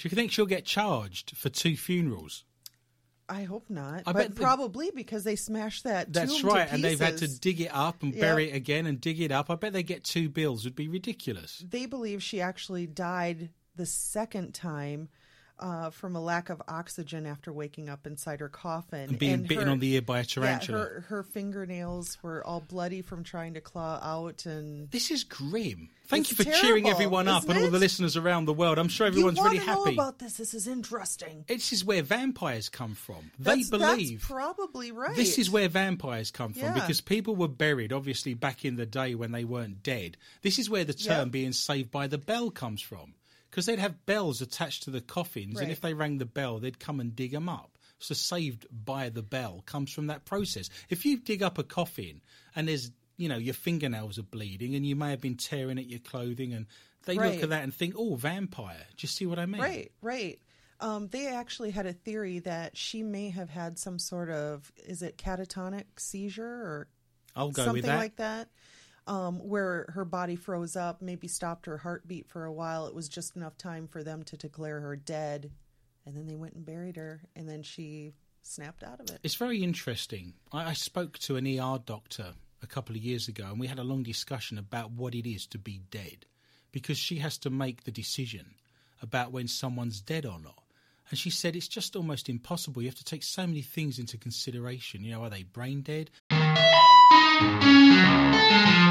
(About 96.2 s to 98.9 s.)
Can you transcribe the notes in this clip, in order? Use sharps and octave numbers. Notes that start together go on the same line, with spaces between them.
D#3
E5
B5
D#4
G#2
C#4
F#3
C#2
A4
G#3
F3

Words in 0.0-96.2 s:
Do you think she'll get charged for two funerals? I hope not, I but the- probably because they smashed that. That's right, and they've had to dig it up and Yep. bury it again and dig it up. I bet they get two bills. Would be ridiculous. They believe she actually died the second time uh, from a lack of oxygen after waking up inside her coffin And being bitten on the ear by a tarantula. Yeah, her, her fingernails were all bloody from trying to claw out, and This is grim. Thank It's you for cheering everyone up and all the listeners around the world. I'm sure everyone's really happy. about this. This is interesting. This is where vampires come from. That's, they believe that's probably right. This is where vampires come from Yeah. because people were buried, obviously, back in the day when they weren't dead. This is where the term Yeah. being saved by the bell comes from because they'd have bells attached to the coffins, and if they rang the bell, they'd come and dig them up. So, saved by the bell comes from that process. If you dig up a coffin and there's you know, your fingernails are bleeding and you may have been tearing at your clothing and they look at that and think, oh, vampire. Do you see what I mean? Right, right. Um, they actually had a theory that she may have had some sort of is it catatonic seizure or I'll go something with that. like that, um, where her body froze up, maybe stopped her heartbeat for a while. It was just enough time for them to declare her dead, and then they went and buried her, and then she snapped out of it. It's very interesting. I, I spoke to an ER doctor a couple of years ago, and we had a long discussion about what it is to be dead. because she has to make the decision about when someone's dead or not. And she said it's just almost impossible. You have to take so many things into consideration. You know, are they brain dead?